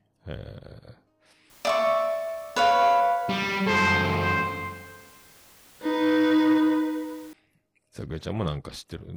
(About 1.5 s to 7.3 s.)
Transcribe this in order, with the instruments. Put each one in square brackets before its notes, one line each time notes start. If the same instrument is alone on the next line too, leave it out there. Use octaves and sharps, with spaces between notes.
[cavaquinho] D5 E5 C#6
B4 C#5 F5
[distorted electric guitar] G3
[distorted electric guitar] F#2 A4 [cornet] C5
[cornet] C5
[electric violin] D#4 B4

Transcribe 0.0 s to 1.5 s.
えー、